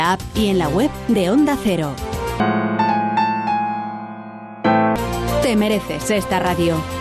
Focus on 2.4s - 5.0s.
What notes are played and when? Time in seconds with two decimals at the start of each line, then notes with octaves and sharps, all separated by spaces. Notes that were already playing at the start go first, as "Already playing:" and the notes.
Already playing: A2 F3 G#3 F#5
2.79 A5
2.89 G#5
3.17 A5
3.47 G#5
4.64 A2 E3 A3 C4 G5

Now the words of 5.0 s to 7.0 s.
Te mereces esta radio.